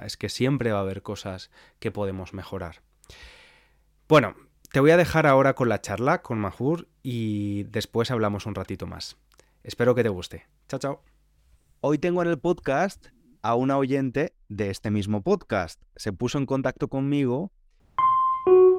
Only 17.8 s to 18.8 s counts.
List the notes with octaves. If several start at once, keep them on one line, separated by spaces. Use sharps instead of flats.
C6
F#4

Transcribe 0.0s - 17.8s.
Es que siempre va a haber cosas que podemos mejorar. Bueno, te voy a dejar ahora con la charla con Mahur y después hablamos un ratito más. Espero que te guste. Chao, chao. Hoy tengo en el podcast a una oyente de este mismo podcast. Se puso en contacto conmigo